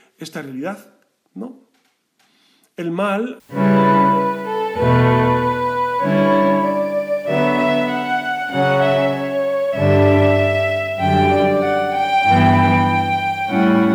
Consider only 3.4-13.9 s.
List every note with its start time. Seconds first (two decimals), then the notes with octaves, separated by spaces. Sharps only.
3.52 C#3 G3 C#4 E4 B4
4.14 B4
4.46 A4
4.77 E2 B2 A3 B4
5.08 B4
6.02 D3 G3 C#4 E4 C#5
6.63 D5
7.27 D3 F#3 B3 E5
7.57 E5
7.88 F#5
8.51 C#3 F#3 C#4 F#5
8.82 E5
9.14 C#5
9.75 G2 D3 G3 D4 E5
11.00 F#2 D3 G3 G5
11.31 D5
11.62 F#5
11.94 G5
12.26 G2 E3 B3 E4
12.56 G5
13.49 A2 G3 C#4 E4 F#5